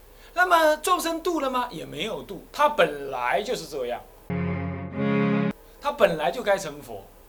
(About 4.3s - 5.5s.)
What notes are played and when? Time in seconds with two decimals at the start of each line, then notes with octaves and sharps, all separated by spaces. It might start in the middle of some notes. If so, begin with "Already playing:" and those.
Already playing: F#2 C#3 F3
4.94 C#3 F3 G#3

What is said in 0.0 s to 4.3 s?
那么众生度了吗？也没有度，它本来就是这样，